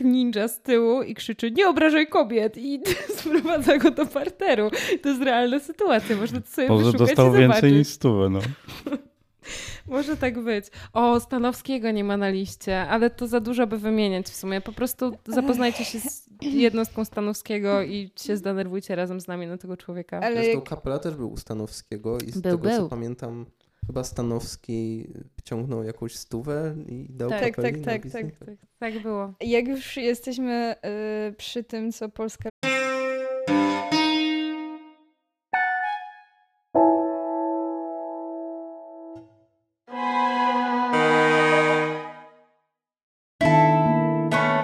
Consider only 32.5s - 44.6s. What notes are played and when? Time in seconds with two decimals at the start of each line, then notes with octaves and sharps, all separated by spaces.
32.63 C4
33.47 G2
33.92 D#4
35.53 F#5 A6
35.82 G#5
36.74 E4 B4 C#5 E5 G#5 A5
39.93 B3 C5 G#5 B5
40.93 D#3 D#5 G#5 B5
43.41 D#3 B3 D4 E4 A4
43.86 A#3
44.31 A3 B3 C#4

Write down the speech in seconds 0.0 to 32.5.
ninja z tyłu i krzyczy: Nie obrażaj kobiet! I sprowadza go do parteru. To jest realna sytuacja. Można to sobie Może dostał więcej niż stówę, no. Może tak być. O, Stanowskiego nie ma na liście, ale to za dużo by wymieniać w sumie. Po prostu zapoznajcie się z jednostką Stanowskiego i się zdenerwujcie razem z nami na tego człowieka. Ale Zresztą jak... Kapela też był u Stanowskiego i z był, tego był. co pamiętam chyba Stanowski ciągnął jakąś stówę i dał tak, tak, tak, tak, tak, tak, tak było. Jak już jesteśmy y, przy tym, co Polska